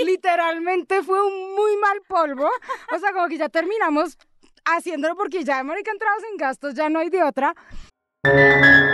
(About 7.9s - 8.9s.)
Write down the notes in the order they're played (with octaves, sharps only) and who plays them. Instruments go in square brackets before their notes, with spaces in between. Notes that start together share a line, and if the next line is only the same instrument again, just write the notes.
[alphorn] C#3 [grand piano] A6
[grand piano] B6
A6
G#6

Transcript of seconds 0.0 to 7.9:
Literalmente fue un muy mal polvo. O sea, como que ya terminamos haciéndolo porque ya, marica, entrados en gastos, ya no hay de otra.